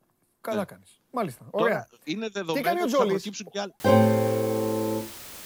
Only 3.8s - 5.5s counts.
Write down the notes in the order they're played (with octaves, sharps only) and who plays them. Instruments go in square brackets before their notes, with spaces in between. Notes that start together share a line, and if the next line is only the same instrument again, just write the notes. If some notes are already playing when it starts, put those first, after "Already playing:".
[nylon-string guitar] A2 C4 G4 C5 G5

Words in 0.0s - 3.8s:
Καλά Ναι. κάνεις. Μάλιστα. Τώρα, Ωραία. είναι Τι δεδομένο κάνει ο ότι θα Τζόλης; προκύψουν και άλλα.